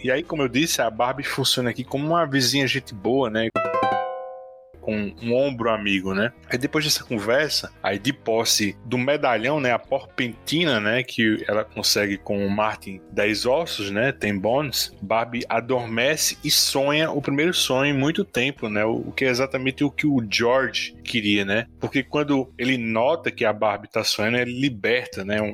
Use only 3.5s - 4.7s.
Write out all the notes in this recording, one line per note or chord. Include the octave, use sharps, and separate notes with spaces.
E5
B4
C5
G5
F#5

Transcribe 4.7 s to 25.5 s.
Com um ombro amigo, né? Aí depois dessa conversa, aí de posse do medalhão, né? A porpentina, né? Que ela consegue com o Martin 10 ossos, né? Tem bones. Barbie adormece e sonha o primeiro sonho em muito tempo, né? O que é exatamente o que o George queria, né? Porque quando ele nota que a Barbie tá sonhando, ele liberta, né?